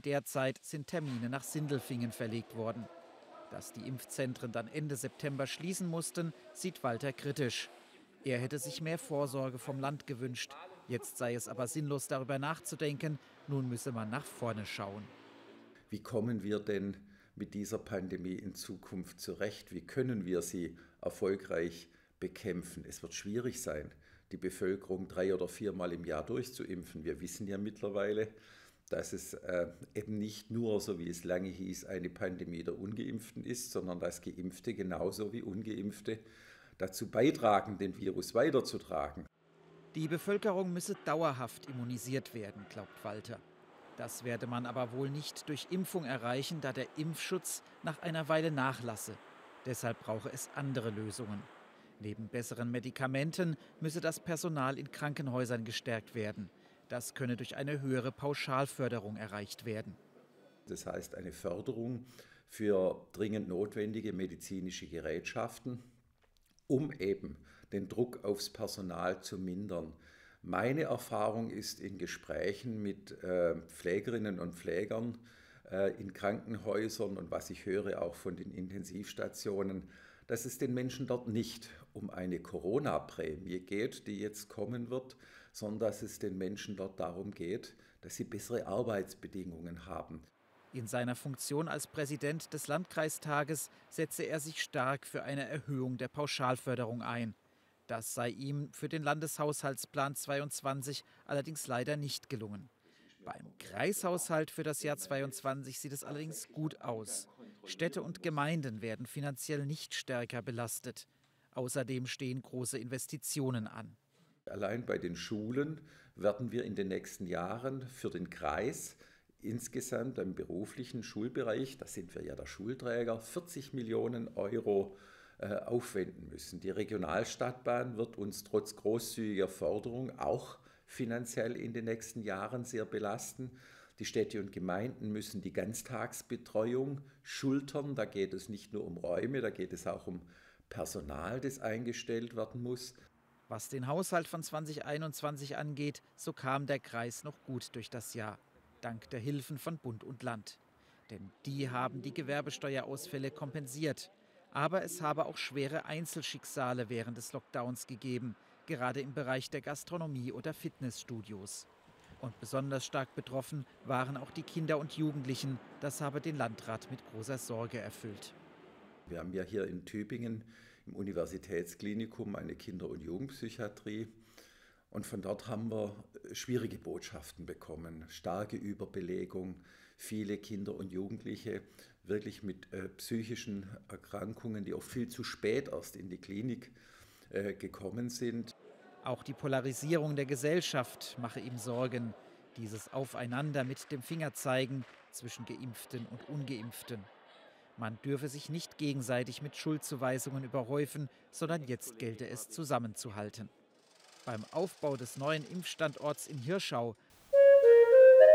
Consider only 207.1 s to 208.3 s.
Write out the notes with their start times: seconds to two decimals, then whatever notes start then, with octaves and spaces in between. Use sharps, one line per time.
207.33 C#5
207.62 A#4
207.91 C5
208.19 D#5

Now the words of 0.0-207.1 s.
der Zeit sind Termine nach Sindelfingen verlegt worden. Dass die Impfzentren dann Ende September schließen mussten, sieht Walter kritisch. Er hätte sich mehr Vorsorge vom Land gewünscht. Jetzt sei es aber sinnlos, darüber nachzudenken. Nun müsse man nach vorne schauen. Wie kommen wir denn mit dieser Pandemie in Zukunft zurecht? Wie können wir sie erfolgreich bekämpfen? Es wird schwierig sein, die Bevölkerung drei oder viermal im Jahr durchzuimpfen. Wir wissen ja mittlerweile, dass es äh, eben nicht nur, so wie es lange hieß, eine Pandemie der ungeimpften ist, sondern dass geimpfte genauso wie ungeimpfte dazu beitragen, den Virus weiterzutragen. Die Bevölkerung müsse dauerhaft immunisiert werden, glaubt Walter. Das werde man aber wohl nicht durch Impfung erreichen, da der Impfschutz nach einer Weile nachlasse. Deshalb brauche es andere Lösungen. Neben besseren Medikamenten müsse das Personal in Krankenhäusern gestärkt werden. Das könne durch eine höhere Pauschalförderung erreicht werden. Das heißt eine Förderung für dringend notwendige medizinische Gerätschaften, um eben den Druck aufs Personal zu mindern. Meine Erfahrung ist in Gesprächen mit äh, Pflegerinnen und Pflegern äh, in Krankenhäusern und was ich höre auch von den Intensivstationen, dass es den Menschen dort nicht um eine Corona-Prämie geht, die jetzt kommen wird, sondern dass es den Menschen dort darum geht, dass sie bessere Arbeitsbedingungen haben. In seiner Funktion als Präsident des Landkreistages setze er sich stark für eine Erhöhung der Pauschalförderung ein. Das sei ihm für den Landeshaushaltsplan 22 allerdings leider nicht gelungen. Beim Kreishaushalt für das Jahr 22 sieht es allerdings gut aus. Städte und Gemeinden werden finanziell nicht stärker belastet. Außerdem stehen große Investitionen an. Allein bei den Schulen werden wir in den nächsten Jahren für den Kreis insgesamt im beruflichen Schulbereich, da sind wir ja der Schulträger, 40 Millionen Euro aufwenden müssen. Die Regionalstadtbahn wird uns trotz großzügiger Förderung auch finanziell in den nächsten Jahren sehr belasten. Die Städte und Gemeinden müssen die Ganztagsbetreuung schultern. Da geht es nicht nur um Räume, da geht es auch um Personal, das eingestellt werden muss. Was den Haushalt von 2021 angeht, so kam der Kreis noch gut durch das Jahr, dank der Hilfen von Bund und Land. Denn die haben die Gewerbesteuerausfälle kompensiert. Aber es habe auch schwere Einzelschicksale während des Lockdowns gegeben, gerade im Bereich der Gastronomie oder Fitnessstudios. Und besonders stark betroffen waren auch die Kinder und Jugendlichen. Das habe den Landrat mit großer Sorge erfüllt. Wir haben ja hier in Tübingen im Universitätsklinikum eine Kinder- und Jugendpsychiatrie. Und von dort haben wir schwierige Botschaften bekommen. Starke Überbelegung, viele Kinder und Jugendliche wirklich mit äh, psychischen Erkrankungen, die auch viel zu spät erst in die Klinik äh, gekommen sind. Auch die Polarisierung der Gesellschaft mache ihm Sorgen. Dieses Aufeinander mit dem Fingerzeigen zwischen Geimpften und Ungeimpften. Man dürfe sich nicht gegenseitig mit Schuldzuweisungen überhäufen, sondern jetzt gelte es zusammenzuhalten. Beim Aufbau des neuen Impfstandorts in Hirschau